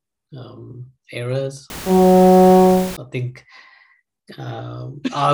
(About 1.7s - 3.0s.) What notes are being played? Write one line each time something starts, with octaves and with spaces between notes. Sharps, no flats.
F#3